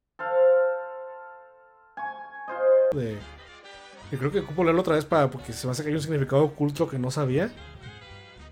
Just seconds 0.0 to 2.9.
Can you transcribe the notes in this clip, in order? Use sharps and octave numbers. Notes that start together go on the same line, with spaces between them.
A4 C5 F5
G#5 C#6
F4 C5 D#5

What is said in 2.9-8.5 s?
de... Que creo que ocupo leerlo otra vez para... Porque se me hace que hay un significado oculto que no sabía.